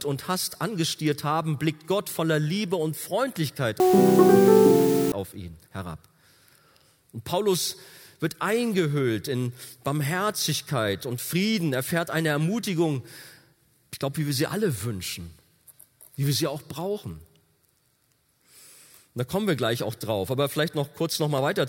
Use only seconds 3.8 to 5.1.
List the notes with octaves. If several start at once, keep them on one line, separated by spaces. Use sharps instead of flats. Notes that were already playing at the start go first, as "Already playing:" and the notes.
Already playing: F#4
C3 E3 G3
F#4
B2 G3 G4
A4
C#3 F3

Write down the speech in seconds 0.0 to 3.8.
und Hass angestiert haben, blickt Gott voller Liebe und Freundlichkeit